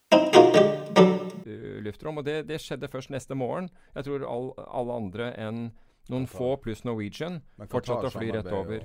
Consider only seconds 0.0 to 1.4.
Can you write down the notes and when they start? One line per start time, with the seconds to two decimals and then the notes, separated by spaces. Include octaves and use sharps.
0.12 C4 D#4 E4
0.33 A#3 D#4 F4 F#4 G#4
0.54 D3 G#3 G4
0.96 F#3 G3 D4 A4